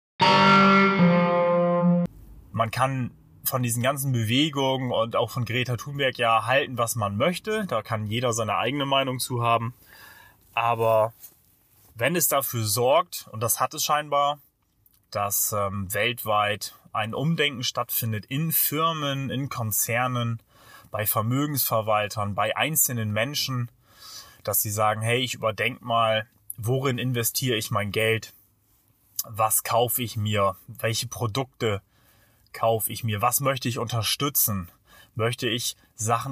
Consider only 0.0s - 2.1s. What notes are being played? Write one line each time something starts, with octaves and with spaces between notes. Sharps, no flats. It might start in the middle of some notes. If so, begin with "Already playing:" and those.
G3 A#5
F3